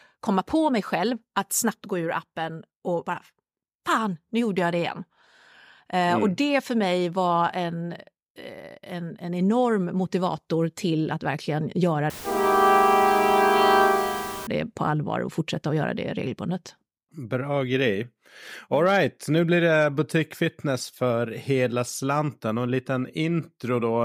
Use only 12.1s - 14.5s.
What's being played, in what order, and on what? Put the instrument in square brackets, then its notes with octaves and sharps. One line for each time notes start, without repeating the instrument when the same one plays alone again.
[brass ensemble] G#3 A#3 D#4 E4 F#4 G4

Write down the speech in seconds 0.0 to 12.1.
komma på mig själv att snabbt gå ur appen och bara fan, nu gjorde jag det igen. Eh, mm. Och det för mig var en, eh, en, en enorm motivator till att verkligen göra